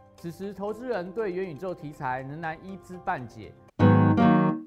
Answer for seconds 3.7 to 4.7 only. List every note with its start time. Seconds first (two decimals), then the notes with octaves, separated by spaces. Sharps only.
3.79 G#2 D#3 F#3 B3 D#4
4.17 D#3 F#3 A#3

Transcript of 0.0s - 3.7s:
此时投资人对元宇宙题材仍然一知半解。